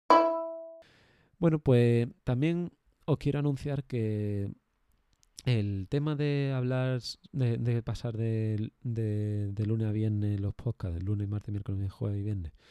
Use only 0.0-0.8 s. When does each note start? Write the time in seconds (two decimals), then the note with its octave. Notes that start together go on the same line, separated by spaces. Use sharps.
0.10 E4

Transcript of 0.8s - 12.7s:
Bueno, pues también os quiero anunciar que el tema de hablar, de, pasar de, de, lunes a viernes los podcasts, de lunes, martes, miércoles, jueves y viernes,